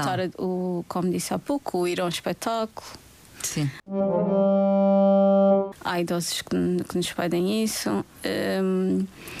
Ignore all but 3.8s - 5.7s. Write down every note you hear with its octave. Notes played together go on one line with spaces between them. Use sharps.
G3
F3
G#3
G3